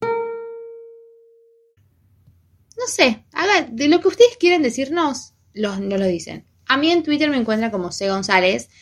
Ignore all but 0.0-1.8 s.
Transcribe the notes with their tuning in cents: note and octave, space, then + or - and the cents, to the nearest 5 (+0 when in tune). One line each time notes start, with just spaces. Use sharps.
A#4 -20